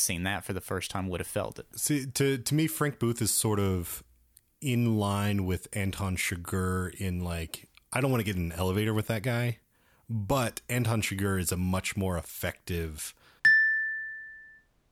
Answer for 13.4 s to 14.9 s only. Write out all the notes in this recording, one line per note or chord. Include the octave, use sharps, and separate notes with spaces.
A6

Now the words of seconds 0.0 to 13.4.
seeing that for the first time would have felt it. See, to to me, Frank Booth is sort of in line with Anton Chigurh in like I don't want to get in an elevator with that guy, but Anton Chigurh is a much more effective